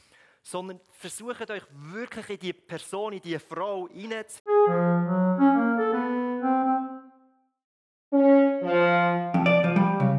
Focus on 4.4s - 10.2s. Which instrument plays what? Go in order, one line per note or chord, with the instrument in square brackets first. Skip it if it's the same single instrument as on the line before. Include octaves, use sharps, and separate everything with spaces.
[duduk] G#4
F3
F#3
C#4
A#3
A4
B3
C4
C4
[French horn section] C#4
F3
[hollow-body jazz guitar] F2
D5
F3
G3
C#3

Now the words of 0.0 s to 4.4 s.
sondern versucht euch wirklich in die Person, in die Frau hinein zu